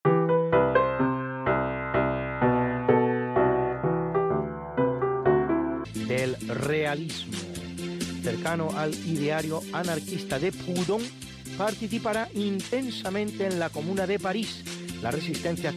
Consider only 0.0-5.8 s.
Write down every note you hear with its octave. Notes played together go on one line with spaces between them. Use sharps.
E3 G4
B4
C2 B4
C5
C3
C2
C2
B2
B2 A4
C2 F#4
E3 F#4
G4
D2
C3 B4
G4
D2 F#4
E4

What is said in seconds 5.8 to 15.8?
del realismo. Cercano al ideario anarquista de Proudhon, participará intensamente en la Comuna de París, la resistencia